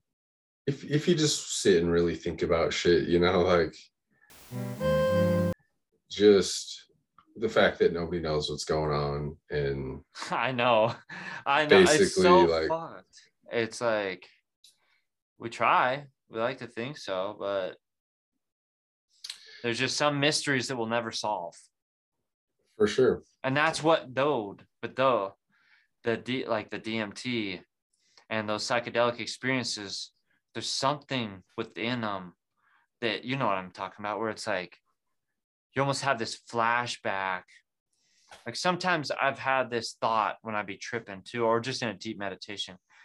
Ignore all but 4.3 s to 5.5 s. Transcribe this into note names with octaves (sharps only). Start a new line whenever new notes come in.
B2 G3
D#2 D#3 G#3 C5
G2 F3 G#3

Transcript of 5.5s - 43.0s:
just the fact that nobody knows what's going on and i know i know basically it's so like fucked. it's like we try. We like to think so, but there's just some mysteries that we'll never solve. For sure. And that's what though, but though the D like the DMT and those psychedelic experiences, there's something within them that you know what I'm talking about, where it's like you almost have this flashback. Like sometimes I've had this thought when I be tripping too, or just in a deep meditation.